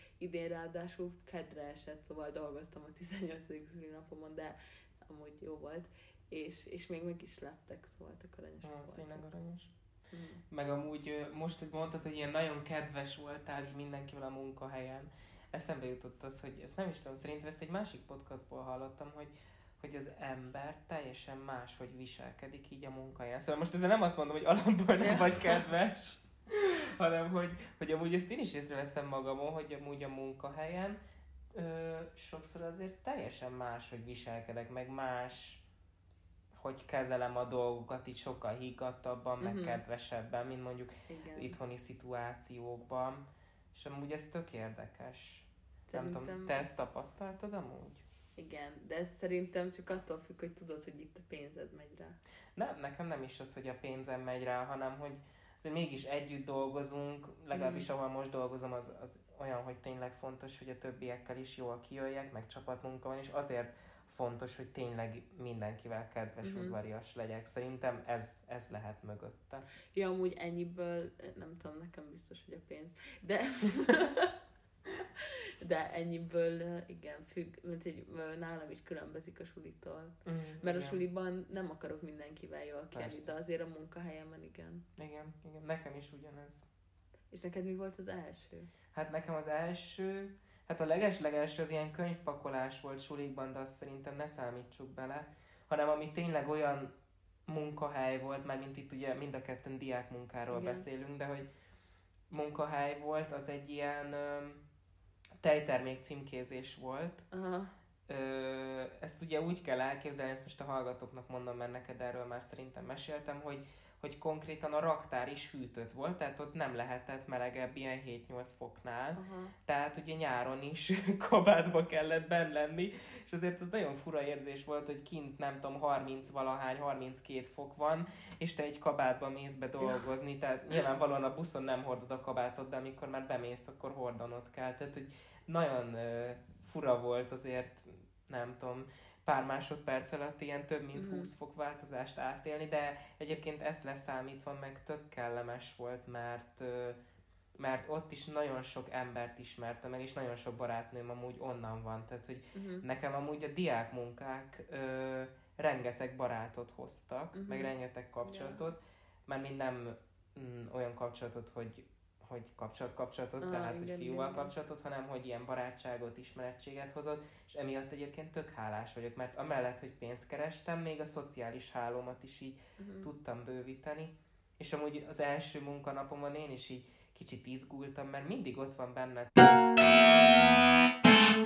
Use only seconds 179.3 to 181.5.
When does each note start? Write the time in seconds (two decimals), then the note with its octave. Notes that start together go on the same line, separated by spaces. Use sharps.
179.37 A#3 F#4 F5
179.78 B3 E5
181.05 G#3 A3 A4